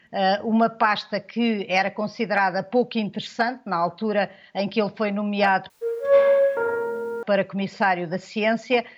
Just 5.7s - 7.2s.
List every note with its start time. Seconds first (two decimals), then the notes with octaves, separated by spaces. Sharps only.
5.81 A#4
6.01 C#5
6.57 A#4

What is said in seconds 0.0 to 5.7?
eh, uma pasta que era considerada pouco interessante na altura em que ele foi nomeado